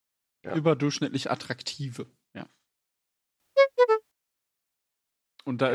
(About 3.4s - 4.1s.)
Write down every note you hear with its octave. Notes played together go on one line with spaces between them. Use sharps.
C#5
B4
A4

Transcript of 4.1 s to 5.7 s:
Und da Ja.